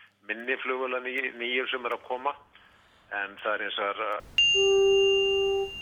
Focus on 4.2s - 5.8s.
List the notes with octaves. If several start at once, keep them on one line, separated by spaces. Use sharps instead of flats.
F7
G4